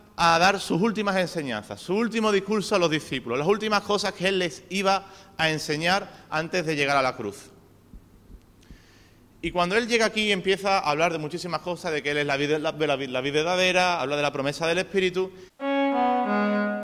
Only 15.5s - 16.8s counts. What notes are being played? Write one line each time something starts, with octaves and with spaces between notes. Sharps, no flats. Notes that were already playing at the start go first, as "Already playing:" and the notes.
C#4
B3
G#3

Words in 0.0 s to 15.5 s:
a dar sus últimas enseñanzas, su último discurso a los discípulos, las últimas cosas que él les iba a enseñar antes de llegar a la cruz. Y cuando él llega aquí empieza a hablar de muchísimas cosas, de que él es la vida, la, vida verdadera, habla de la promesa del Espíritu,